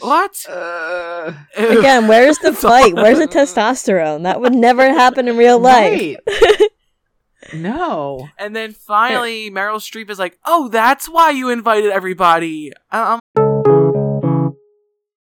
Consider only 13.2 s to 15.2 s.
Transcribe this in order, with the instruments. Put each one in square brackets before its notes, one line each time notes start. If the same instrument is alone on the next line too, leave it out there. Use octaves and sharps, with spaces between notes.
[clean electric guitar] C#2 [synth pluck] A4
[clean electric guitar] C#3 E3 [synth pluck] G#4
[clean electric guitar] C#2
C#3 E3